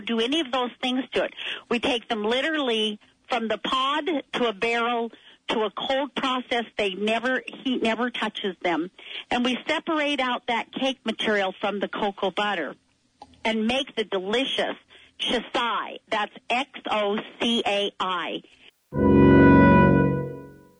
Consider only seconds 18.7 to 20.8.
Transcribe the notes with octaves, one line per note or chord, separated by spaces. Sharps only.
F#1 C#2 B4